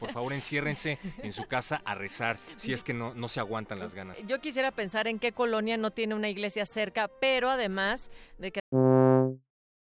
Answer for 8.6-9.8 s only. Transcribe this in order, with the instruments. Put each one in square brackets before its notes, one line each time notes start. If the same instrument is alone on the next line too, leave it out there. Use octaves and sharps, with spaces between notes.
[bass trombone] C3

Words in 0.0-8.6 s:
Por favor, enciérrense en su casa a rezar, si es que no, no se aguantan las ganas. Yo quisiera pensar en qué colonia no tiene una iglesia cerca, pero además de que